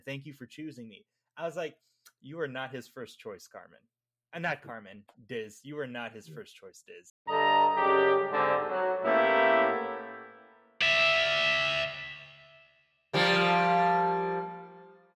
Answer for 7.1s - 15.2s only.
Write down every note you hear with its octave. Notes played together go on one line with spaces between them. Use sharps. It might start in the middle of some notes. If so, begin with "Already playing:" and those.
G2 D3 A4 D#5 A#5
F#2 C#3 G3 D#4 G4
G#2 D3 C4
F#3
A2 A#3 B3 C#4 E4 G4
D5 E5
F3 G3 A#3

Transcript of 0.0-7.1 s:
Thank you for choosing me." I was like, "You are not his first choice, Carmen." And not Carmen, Diz. You were not his first choice, Diz.